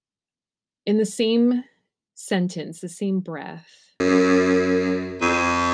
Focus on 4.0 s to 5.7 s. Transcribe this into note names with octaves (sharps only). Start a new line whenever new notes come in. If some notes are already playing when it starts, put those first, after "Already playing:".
Already playing: F#2
F2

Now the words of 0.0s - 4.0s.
In the same sentence, the same breath,